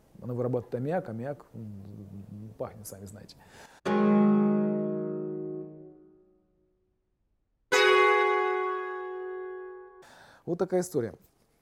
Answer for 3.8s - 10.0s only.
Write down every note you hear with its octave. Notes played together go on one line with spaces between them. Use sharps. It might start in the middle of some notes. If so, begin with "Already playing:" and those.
D#3 F#3 G#3
F#4 G#4 B4